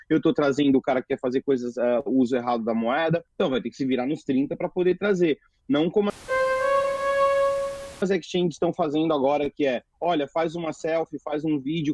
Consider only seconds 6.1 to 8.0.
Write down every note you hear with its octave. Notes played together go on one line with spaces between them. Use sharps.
C5
C#5
C#5